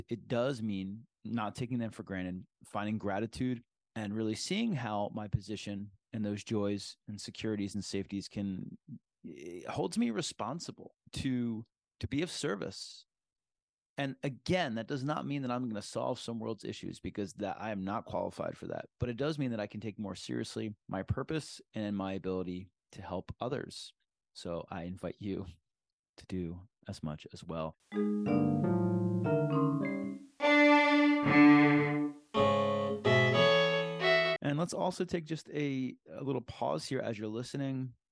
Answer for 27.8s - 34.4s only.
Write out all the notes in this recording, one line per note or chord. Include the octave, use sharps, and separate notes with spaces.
G#3 D#4 G#4
G2 D3 A#3 D#4 D5 F5
A2 F3 F#3
D3 D#3 A#4 E5
C#4 D#4 C6
G3 C#5 C7
D4
D3
G#2 C#3 A3
G#2 B2 E5
E3 B3 A4 C#5
F#4 E5